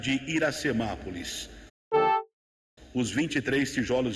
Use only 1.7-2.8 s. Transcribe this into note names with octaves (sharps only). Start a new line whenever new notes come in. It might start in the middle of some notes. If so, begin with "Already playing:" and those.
D#2 D3 F3 A#3 G4 A4